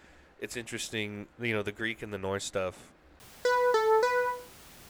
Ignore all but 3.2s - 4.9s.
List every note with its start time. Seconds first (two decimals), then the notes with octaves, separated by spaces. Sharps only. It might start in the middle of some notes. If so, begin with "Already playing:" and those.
3.45 B4
3.74 A4
4.03 B4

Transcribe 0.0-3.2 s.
it's interesting you know the Greek and the Norse stuff